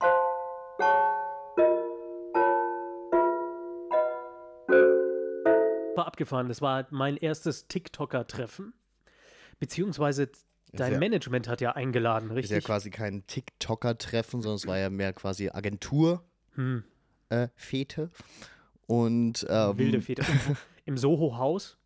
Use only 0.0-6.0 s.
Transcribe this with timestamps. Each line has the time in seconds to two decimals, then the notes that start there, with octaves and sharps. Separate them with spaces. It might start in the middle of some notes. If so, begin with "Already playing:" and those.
0.01 C5 F5 A5 C6
0.79 G#4 C#5 F#5 A5 C#6
1.57 F4 A#4 D#5
2.34 F4 A#4 C#5 F#5 A5
3.12 F4 G#4 B4 E5
3.91 B4 D#5 F#5 B5
4.69 C#4 F#4 A4 C5
5.45 E4 A4 C5 E5